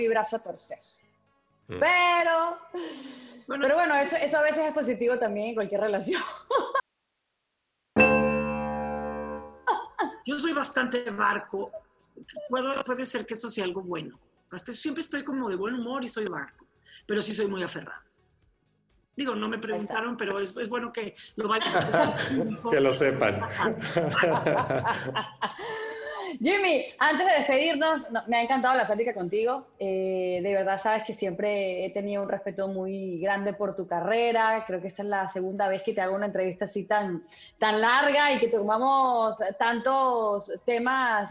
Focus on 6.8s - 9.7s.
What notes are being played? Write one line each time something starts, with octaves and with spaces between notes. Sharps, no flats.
D2 C5 E7